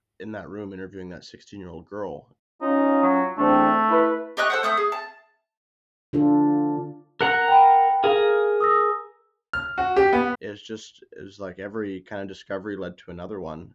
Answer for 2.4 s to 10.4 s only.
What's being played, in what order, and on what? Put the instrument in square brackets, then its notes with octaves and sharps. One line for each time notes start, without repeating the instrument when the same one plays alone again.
[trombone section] C#4 F4 [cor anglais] D#4
[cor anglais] F#3
[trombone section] E2 C4 D4 [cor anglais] A3
[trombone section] E4 B4
[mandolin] G4 D#5 C#6 F#6
A4 C5 F#5
A3 D#6 F#6 G6
G#4
A5
[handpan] D3 D4 F4 A4
[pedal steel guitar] A#4 F#5 A#5 [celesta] F#6
[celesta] G5 B5
[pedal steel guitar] G#4 A#4 [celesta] F5
[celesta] D#6 E6 A#6
[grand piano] F6
F#4
G4
B3